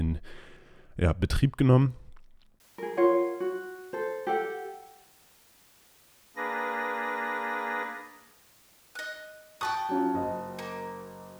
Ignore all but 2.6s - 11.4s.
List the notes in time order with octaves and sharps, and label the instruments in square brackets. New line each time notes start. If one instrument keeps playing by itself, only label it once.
[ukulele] G#4 A#4
F4 A#4 C#5 F#5
F#4
A4 C5
G4 A4 F#5
[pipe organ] A#3 D4 G#4 B4 A#6
[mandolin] D#5 F#6
[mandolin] G5 A5 D#6 [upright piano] C#6 F#6
[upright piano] F#3 C#4 F4
F#1 D#5
[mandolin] A#3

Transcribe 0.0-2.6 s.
in ja, Betrieb genommen.